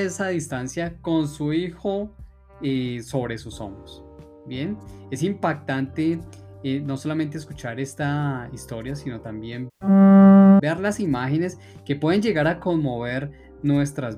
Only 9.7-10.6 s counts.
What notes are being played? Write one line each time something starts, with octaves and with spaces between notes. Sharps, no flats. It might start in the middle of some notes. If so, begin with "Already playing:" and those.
G3